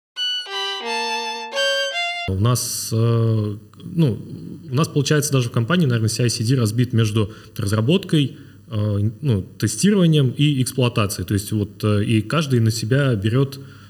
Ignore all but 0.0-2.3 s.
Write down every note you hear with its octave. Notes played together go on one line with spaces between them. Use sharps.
F#6
G4 B5
A#3 A5
C#5 G6
F5